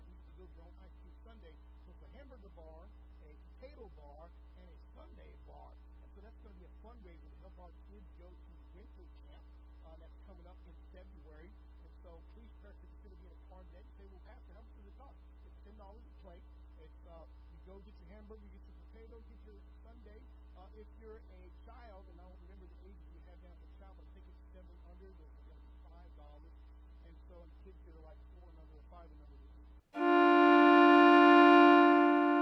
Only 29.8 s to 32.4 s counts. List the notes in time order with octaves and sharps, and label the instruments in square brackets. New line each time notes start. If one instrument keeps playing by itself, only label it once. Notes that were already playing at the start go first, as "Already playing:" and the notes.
[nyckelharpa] D4 F4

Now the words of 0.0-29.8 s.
You get to build your own ice cream sundae. So it's a hamburger bar, a potato bar, and a sundae bar. And so that's going to be a fundraiser to help our kids go to winter camp uh, that's coming up in February. And so please press if you're going to be a part of that. You say, well, Pastor, how much does it cost? It's $10 a plate. It's, uh, you go get your hamburger, you get your potato, get your sundae. Uh, if you're a child, and I don't remember the age we have down for child, but I think it's seven under, there's going five dollars. And so, and kids that are like four and under or five and under, it's